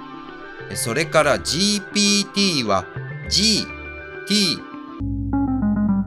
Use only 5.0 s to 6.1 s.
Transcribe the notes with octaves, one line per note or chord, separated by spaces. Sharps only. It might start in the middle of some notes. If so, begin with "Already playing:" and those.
Already playing: A#1 G#2 C#4
C#4
C4
G#3
G#3
G3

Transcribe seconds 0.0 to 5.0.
それから GPT は G、T、